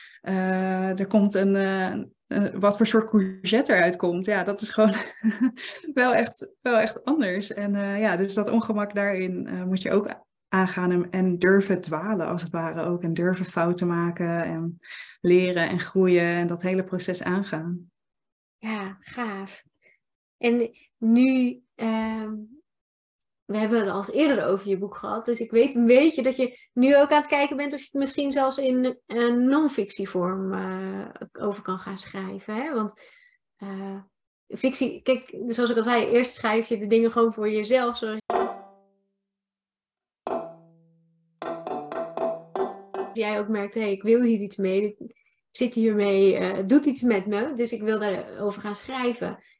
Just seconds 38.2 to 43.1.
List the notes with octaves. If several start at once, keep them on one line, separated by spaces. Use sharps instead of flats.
A#3
G3
E3
E3
D3
E3
E3
G3
G3